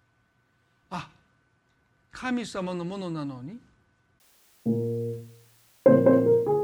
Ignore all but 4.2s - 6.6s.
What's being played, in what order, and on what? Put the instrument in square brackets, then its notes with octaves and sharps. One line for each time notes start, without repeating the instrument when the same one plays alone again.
[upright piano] A#2 A#3
A#2 F3 A#3 C4 C5
C4 C5
A#4
G#4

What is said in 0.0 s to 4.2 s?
あ神様のものなのに